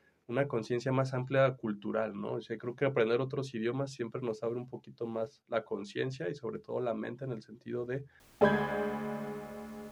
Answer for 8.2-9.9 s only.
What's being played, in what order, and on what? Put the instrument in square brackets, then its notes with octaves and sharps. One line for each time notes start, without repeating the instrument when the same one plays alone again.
[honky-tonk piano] D2 G#3 D5 B5 G6 G#6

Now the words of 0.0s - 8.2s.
una conciencia más amplia cultural, ¿no? O sea, creo que aprender otros idiomas siempre nos abre un poquito más la conciencia y sobre todo la mente en el sentido de